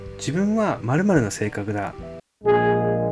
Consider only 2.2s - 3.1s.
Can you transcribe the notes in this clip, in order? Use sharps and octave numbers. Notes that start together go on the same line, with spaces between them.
A#1 A#2 G#3 G#4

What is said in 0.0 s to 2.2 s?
自分は〇〇な性格だ。